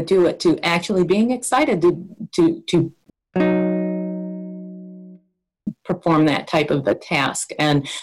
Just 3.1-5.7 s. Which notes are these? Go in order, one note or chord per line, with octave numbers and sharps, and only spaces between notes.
F#3 D#4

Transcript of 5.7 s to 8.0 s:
perform that type of a task. And